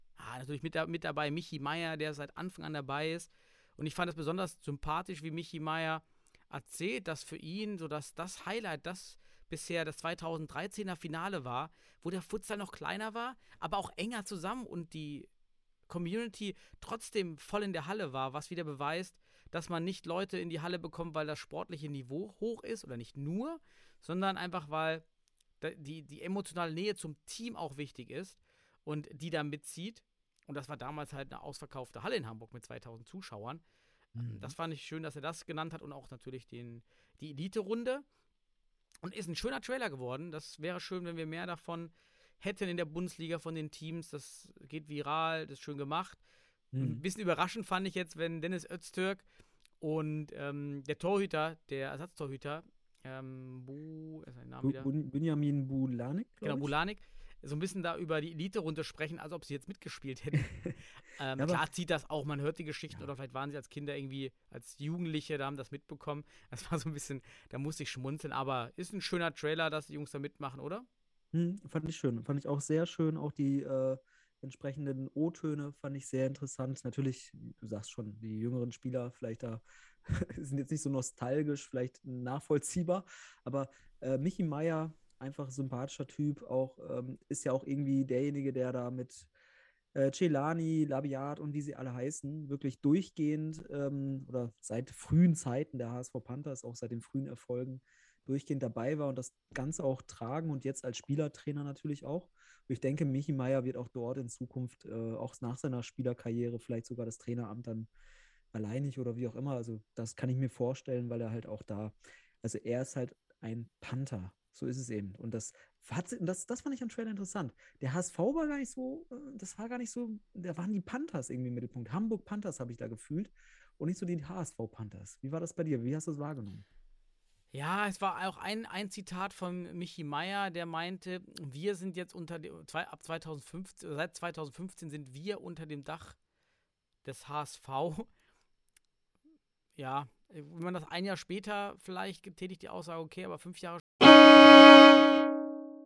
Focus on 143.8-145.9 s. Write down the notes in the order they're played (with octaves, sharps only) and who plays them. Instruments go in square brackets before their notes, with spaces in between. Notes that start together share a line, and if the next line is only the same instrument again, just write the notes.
[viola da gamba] C#4 D#4